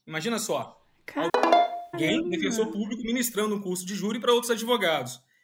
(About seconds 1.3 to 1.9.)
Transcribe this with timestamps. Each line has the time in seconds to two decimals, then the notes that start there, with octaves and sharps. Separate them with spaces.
1.34 B4
1.43 E4
1.52 F5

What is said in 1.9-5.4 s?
Alguém, defensor público, ministrando um curso de júri para outros advogados.